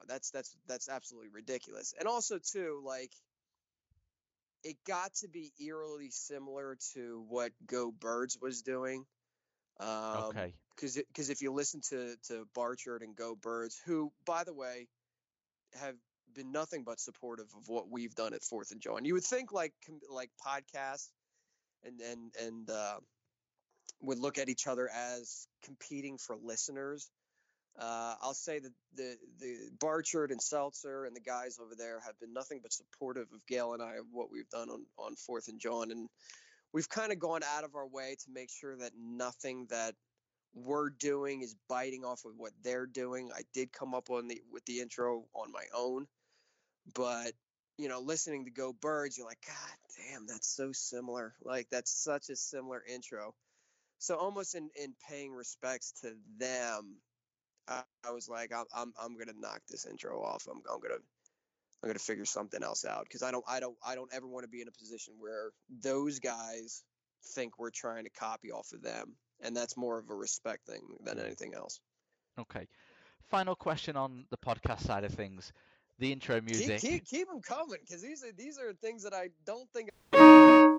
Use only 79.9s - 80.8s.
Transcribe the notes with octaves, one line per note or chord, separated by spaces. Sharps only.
D#4 C#5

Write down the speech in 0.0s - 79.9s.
That's that's that's absolutely ridiculous. And also too, like, it got to be eerily similar to what Go Birds was doing. Um, okay. Because if you listen to to Barchard and Go Birds, who by the way have been nothing but supportive of what we've done at Fourth and Jawn, you would think like like podcasts and and and uh, would look at each other as competing for listeners. Uh, I'll say that the the Barchard and Seltzer and the guys over there have been nothing but supportive of Gail and I of what we've done on on Fourth and Jawn, and we've kind of gone out of our way to make sure that nothing that we're doing is biting off of what they're doing. I did come up on the with the intro on my own, but you know, listening to Go Birds, you're like, God damn, that's so similar. Like that's such a similar intro. So almost in in paying respects to them, I, I was like, I'm I'm I'm gonna knock this intro off. I'm I'm gonna I'm gonna figure something else out because I don't I don't I don't ever want to be in a position where those guys think we're trying to copy off of them, and that's more of a respect thing than anything else. Okay. Final question on the podcast side of things the intro music. Keep, keep, keep them coming because these are these are things that I don't think